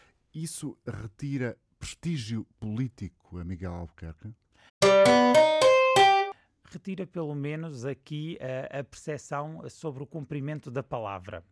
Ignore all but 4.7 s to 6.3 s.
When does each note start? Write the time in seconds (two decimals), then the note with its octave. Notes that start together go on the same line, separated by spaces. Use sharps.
4.82 G3
5.06 B3
5.35 D#4
5.62 C5
5.96 G4